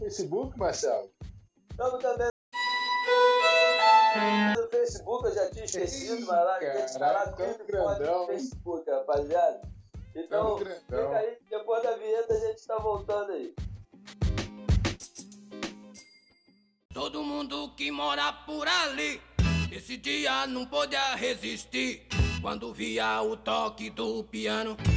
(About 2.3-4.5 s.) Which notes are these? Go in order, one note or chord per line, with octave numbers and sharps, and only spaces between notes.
B5
B4
E5
A5
G#3